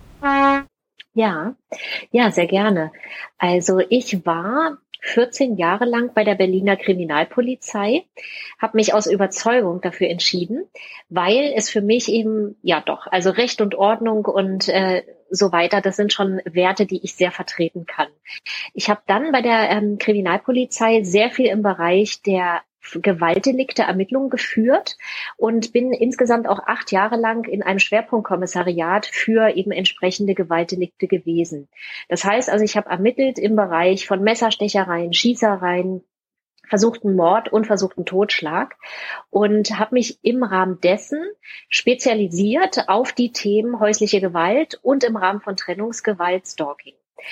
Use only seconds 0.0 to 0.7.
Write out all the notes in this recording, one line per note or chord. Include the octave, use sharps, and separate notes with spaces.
C#4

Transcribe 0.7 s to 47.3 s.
Ja, ja, sehr gerne. Also ich war 14 Jahre lang bei der Berliner Kriminalpolizei, habe mich aus Überzeugung dafür entschieden, weil es für mich eben, ja doch, also Recht und Ordnung und äh, so weiter, das sind schon Werte, die ich sehr vertreten kann. Ich habe dann bei der ähm, Kriminalpolizei sehr viel im Bereich der Gewaltdelikte Ermittlungen geführt und bin insgesamt auch acht Jahre lang in einem Schwerpunktkommissariat für eben entsprechende Gewaltdelikte gewesen. Das heißt also, ich habe ermittelt im Bereich von Messerstechereien, Schießereien, versuchten Mord und versuchten Totschlag und habe mich im Rahmen dessen spezialisiert auf die Themen häusliche Gewalt und im Rahmen von Trennungsgewalt Stalking.